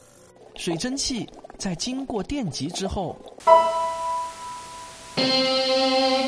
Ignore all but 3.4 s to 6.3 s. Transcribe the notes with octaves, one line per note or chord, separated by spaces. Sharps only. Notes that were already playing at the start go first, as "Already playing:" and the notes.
E5 B5
C4